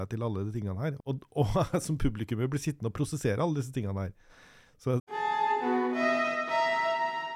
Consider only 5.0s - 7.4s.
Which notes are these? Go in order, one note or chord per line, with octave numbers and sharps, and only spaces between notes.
G#4 A5
B3 F#4
D#5 E5
E5 A#5
A#5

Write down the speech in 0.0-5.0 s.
deg til alle de tingene her. Og, og som publikum blir sittende og prosessere alle disse tingene her. Så,